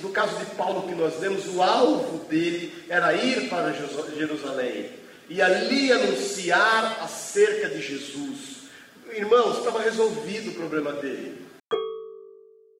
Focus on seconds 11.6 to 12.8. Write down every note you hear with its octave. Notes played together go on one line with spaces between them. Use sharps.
G4 A4 D6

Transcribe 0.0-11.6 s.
No caso de Paulo que nós lemos, o alvo dele era ir para Jerusalém e ali anunciar acerca de Jesus. Irmãos, estava resolvido o problema dele.